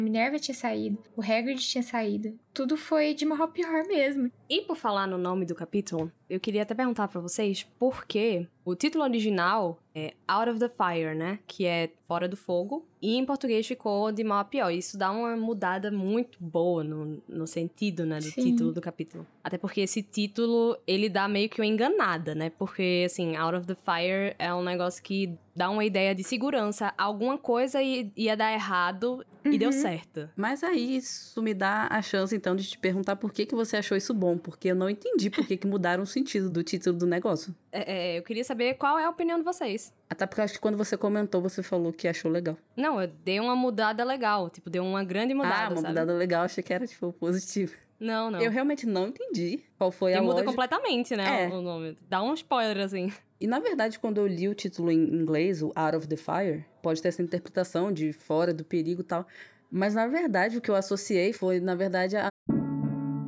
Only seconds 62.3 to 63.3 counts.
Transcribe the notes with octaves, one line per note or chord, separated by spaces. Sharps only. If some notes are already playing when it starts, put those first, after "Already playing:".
D3 A3 C#4
D3 A3 C#4